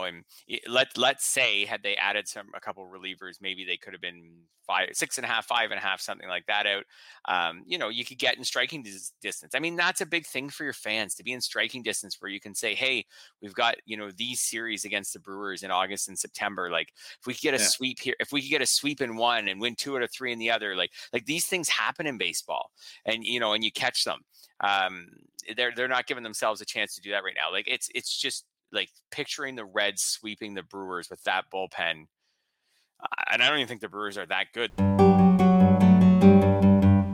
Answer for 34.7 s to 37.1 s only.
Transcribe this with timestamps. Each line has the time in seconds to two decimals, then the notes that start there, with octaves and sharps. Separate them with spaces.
34.78 G2
34.99 F#3 G4
35.18 F#3
35.39 F#3 F#4
35.60 G2
35.80 F#3 A3
36.01 F#3
36.21 G2 G3
36.41 G2
36.62 G2
36.82 G2